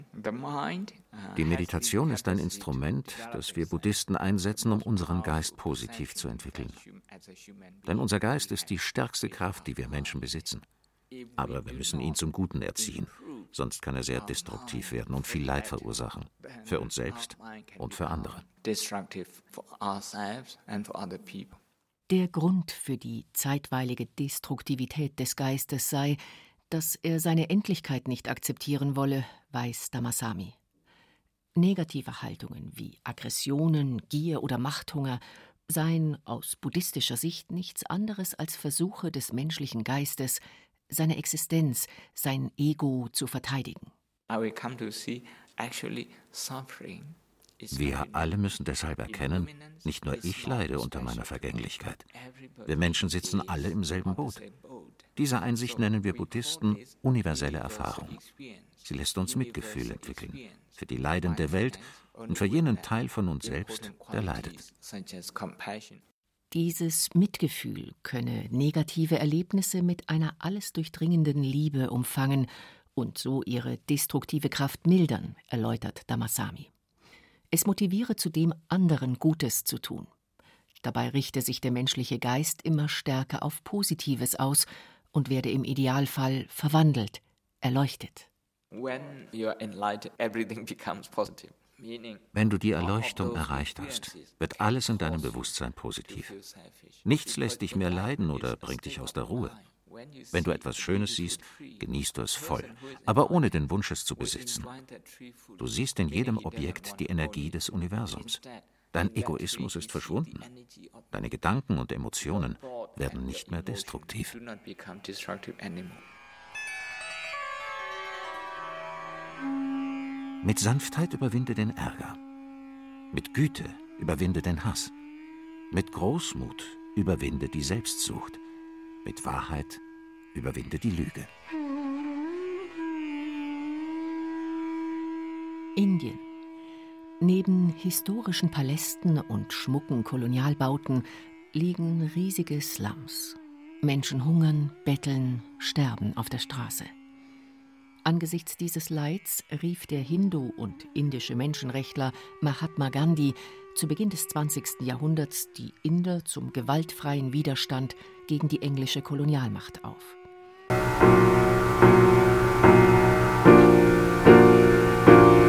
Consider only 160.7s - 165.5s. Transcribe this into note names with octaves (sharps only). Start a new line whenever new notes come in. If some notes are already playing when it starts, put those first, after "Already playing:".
Already playing: B1 A#2 F#3
B1 A#2 F#3
B1 A#2 F#3
B1 A#2 F#3
A#2 F3 A#3 D4 F#4
A#2 F3 A#3 D4 F#4
A#2 F3 A#3 D4 F#4